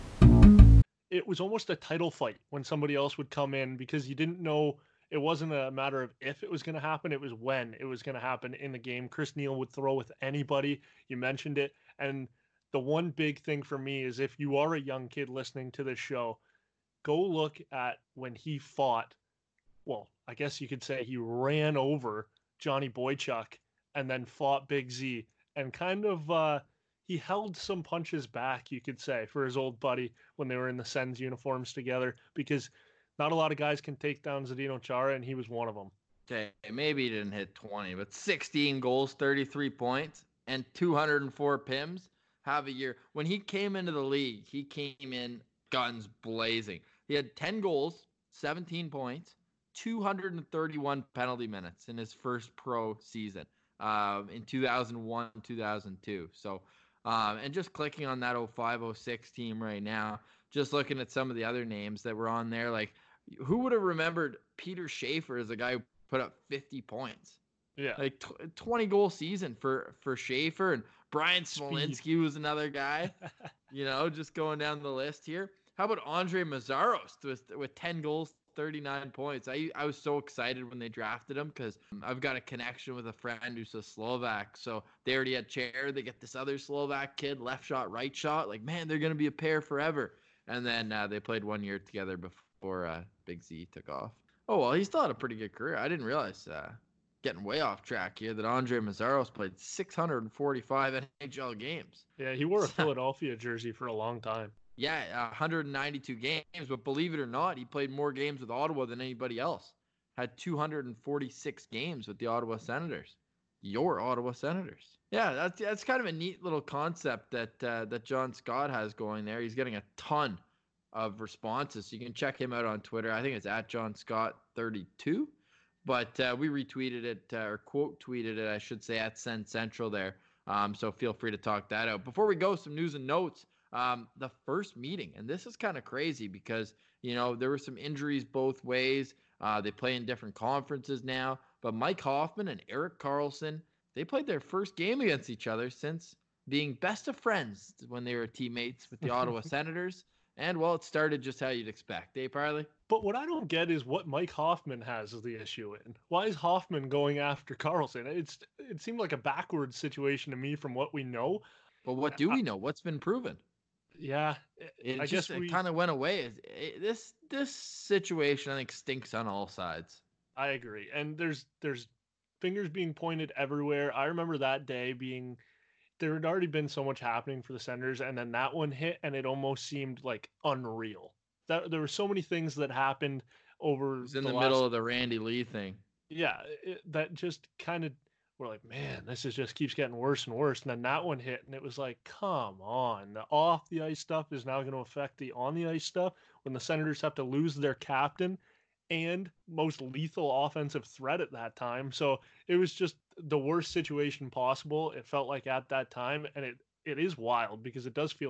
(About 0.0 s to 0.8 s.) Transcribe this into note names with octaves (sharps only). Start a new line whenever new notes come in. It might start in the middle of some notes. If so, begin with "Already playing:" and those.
A#1
G#3
A1